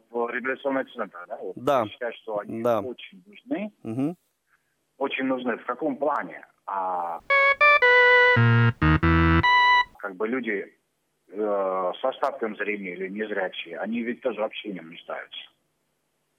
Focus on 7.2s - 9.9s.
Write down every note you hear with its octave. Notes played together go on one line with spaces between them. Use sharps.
C#5
D5
B4
A#2
D#2
E2
B5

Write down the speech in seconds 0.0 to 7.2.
реабилитационного центра, да? Вот, да. Я считаю, что они да. очень нужны. Угу. Очень нужны. В каком плане? А